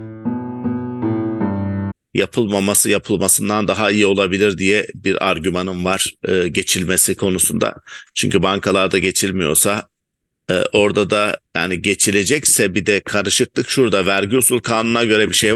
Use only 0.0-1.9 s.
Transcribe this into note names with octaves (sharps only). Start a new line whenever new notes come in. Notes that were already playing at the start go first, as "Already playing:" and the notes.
Already playing: A2
B2
B2
A2
G2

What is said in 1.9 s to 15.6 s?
yapılmaması yapılmasından daha iyi olabilir diye bir argümanım var e, geçilmesi konusunda. Çünkü bankalarda geçilmiyorsa e, orada da yani geçilecekse bir de karışıklık şurada vergi usul kanununa göre bir şey